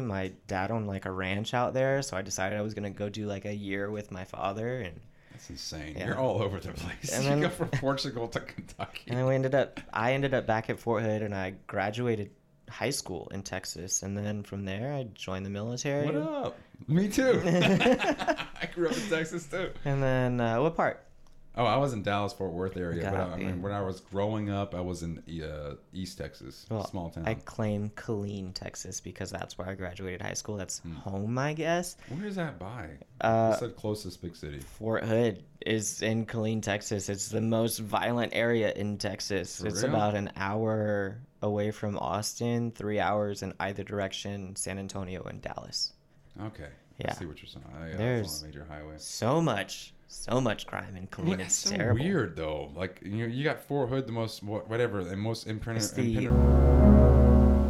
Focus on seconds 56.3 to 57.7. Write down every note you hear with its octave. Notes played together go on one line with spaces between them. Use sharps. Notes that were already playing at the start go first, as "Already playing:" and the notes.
Already playing: C#2 B2
G#3